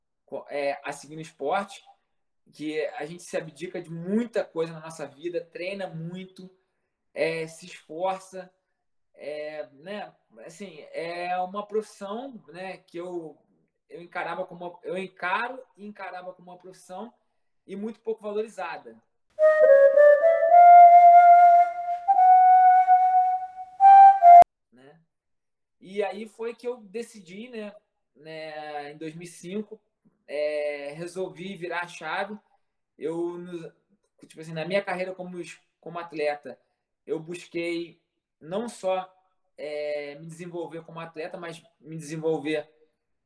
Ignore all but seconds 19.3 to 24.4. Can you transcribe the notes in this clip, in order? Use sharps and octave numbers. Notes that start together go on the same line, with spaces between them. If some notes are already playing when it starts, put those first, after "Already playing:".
D#5
C5
C#5
D5
E5
F5
G5
F#5
G5
F5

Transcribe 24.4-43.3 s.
né? E aí foi que eu decidi, né? né em 2005, é, resolvi virar a chave. Eu, tipo assim, na minha carreira como como atleta, eu busquei não só é, me desenvolver como atleta, mas me desenvolver